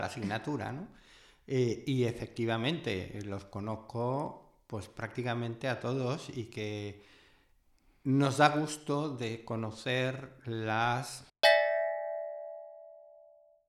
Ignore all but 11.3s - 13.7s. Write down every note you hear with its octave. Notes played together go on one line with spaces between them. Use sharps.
D5 E5 G#5 A#6 B6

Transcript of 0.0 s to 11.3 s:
la asignatura, ¿no? Eh, y efectivamente los conozco pues prácticamente a todos y que nos da gusto de conocer las...